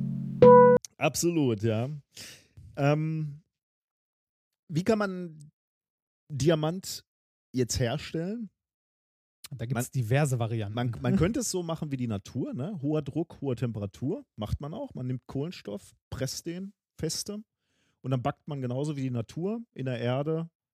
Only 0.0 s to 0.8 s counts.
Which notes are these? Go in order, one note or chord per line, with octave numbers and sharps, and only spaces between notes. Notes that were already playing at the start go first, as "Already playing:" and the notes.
Already playing: C#3 F#3 A3
C#3 F#3 A3 B4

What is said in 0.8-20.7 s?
Absolut, ja. Ähm, wie kann man Diamant jetzt herstellen? Da gibt es diverse Varianten. Man, man könnte es so machen wie die Natur, ne? Hoher Druck, hohe Temperatur, macht man auch. Man nimmt Kohlenstoff, presst den feste und dann backt man genauso wie die Natur in der Erde,